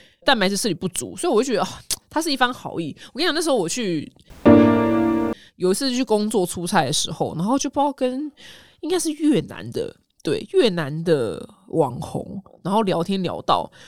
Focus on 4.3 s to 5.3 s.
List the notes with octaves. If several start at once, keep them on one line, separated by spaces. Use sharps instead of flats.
A2 A#3 D4